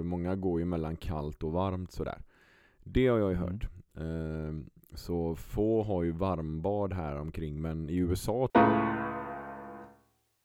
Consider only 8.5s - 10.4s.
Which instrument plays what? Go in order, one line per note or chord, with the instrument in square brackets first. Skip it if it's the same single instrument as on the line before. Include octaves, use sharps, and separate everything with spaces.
[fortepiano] C#2 A2 C#3 F4 B4 A#5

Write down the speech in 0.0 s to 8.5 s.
många går ju mellan kallt och varmt sådär. Det har jag ju Mm. hört. Eh, så få har ju varmbad här omkring men i USA